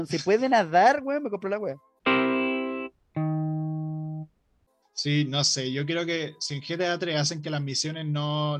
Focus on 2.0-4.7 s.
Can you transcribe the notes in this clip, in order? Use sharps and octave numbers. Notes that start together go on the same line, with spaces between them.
C4 E4 G4 A#4 C5
D#3